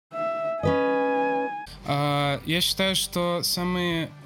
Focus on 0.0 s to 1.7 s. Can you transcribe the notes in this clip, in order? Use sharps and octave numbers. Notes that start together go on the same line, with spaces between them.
E5
C#4 B4 D#5 G#5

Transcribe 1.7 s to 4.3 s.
А, я считаю, что самые